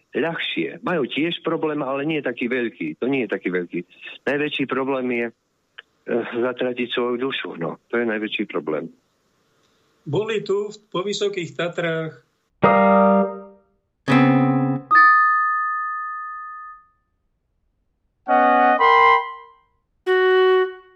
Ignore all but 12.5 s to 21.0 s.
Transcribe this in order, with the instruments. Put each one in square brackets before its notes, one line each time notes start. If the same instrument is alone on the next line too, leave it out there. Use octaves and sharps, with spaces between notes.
[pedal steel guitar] G3 A#4 F5 D#6
[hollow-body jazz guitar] C#3 B3 C4
[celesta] D#6 A6
[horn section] B3 C#4 D#5 F#5
A#4 G5 B5 C6
[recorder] F#4